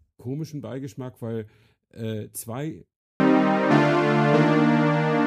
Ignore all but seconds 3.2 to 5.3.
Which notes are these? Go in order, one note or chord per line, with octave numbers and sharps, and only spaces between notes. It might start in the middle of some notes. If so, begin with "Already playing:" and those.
Already playing: D#3 G3 C4 D#4
D3 A3 D4 F4
D#3 A#3 D4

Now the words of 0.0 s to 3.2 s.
komischen Beigeschmack, weil äh, zwei